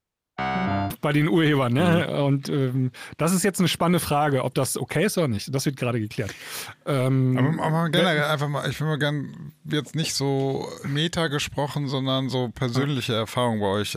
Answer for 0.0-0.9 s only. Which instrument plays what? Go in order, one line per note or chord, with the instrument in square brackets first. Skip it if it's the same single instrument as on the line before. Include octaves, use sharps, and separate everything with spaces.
[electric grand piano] C2 [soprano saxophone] F#5
[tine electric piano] F#3
[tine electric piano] G2 D4 [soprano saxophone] F5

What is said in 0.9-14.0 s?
bei den Urhebern. Ne? Und ähm, das ist jetzt eine spannende Frage, ob das okay ist oder nicht. Das wird gerade geklärt. Ähm, Aber, aber generell einfach mal, ich will mal gern jetzt nicht so meta gesprochen, sondern so persönliche Erfahrung bei euch.